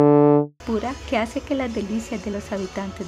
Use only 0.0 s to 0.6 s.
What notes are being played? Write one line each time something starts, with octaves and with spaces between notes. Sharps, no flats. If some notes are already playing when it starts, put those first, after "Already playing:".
Already playing: D3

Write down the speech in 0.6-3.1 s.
pura que hace que las delicias de los habitantes